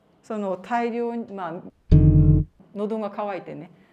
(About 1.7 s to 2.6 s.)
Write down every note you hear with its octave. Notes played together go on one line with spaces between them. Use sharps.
F1 F2 D3 D#3